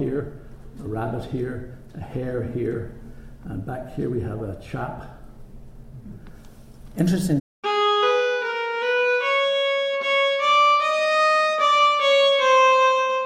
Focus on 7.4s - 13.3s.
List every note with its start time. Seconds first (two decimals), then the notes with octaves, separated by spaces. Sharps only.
7.64 G#4
8.03 B4
8.43 A#4
8.82 B4
9.22 C#5
10.02 C#5
10.41 D5
10.82 D#5
11.60 D5
12.00 C#5
12.40 C5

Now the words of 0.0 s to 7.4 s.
here, a rabbit here, a hare here, and back here we have a chap. Interesting